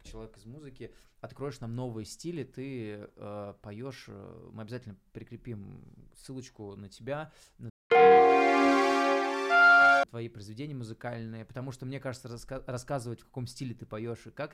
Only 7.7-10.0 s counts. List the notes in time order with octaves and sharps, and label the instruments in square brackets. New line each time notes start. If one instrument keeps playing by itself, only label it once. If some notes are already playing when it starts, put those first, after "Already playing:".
[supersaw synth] C#4 G4 [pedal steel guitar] F4 [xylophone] A#4 F#5
[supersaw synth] A5 D6
[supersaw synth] C#5 G5 [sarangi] F5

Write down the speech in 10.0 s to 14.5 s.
твои произведения музыкальные, потому что мне кажется раска- рассказывать в каком стиле ты поешь и как